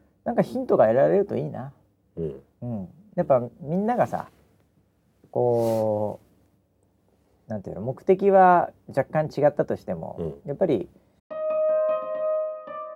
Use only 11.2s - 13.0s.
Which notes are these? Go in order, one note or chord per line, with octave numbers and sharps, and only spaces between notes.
D#5
D#5
C5
D#5
D#5
D#5
D5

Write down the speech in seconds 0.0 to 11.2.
なんかヒントが得られるといいな。うん。うん、やっぱみんながさこうなんていうの目的は若干違ったとしても、やっぱり